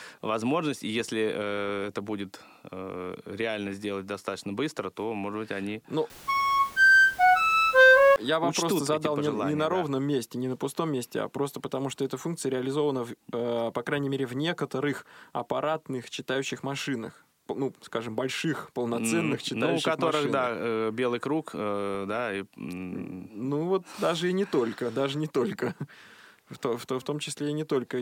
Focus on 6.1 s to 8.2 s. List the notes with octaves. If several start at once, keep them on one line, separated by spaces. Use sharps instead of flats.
C#6
G6
F#5
E6
C5
C#5